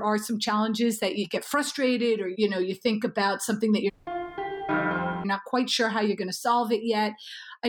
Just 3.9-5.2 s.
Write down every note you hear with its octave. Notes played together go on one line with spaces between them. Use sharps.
F4
G4
F2 C3 G3 D#4
C4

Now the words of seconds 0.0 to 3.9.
are some challenges that you get frustrated or, you know, you think about something that you're